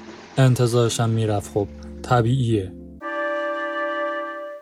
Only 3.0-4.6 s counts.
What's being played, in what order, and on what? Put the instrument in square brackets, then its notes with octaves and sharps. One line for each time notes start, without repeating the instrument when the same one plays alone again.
[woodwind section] D4 E4 G4 D5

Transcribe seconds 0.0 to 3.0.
انتظارشم می‌رفت خب طبیعیه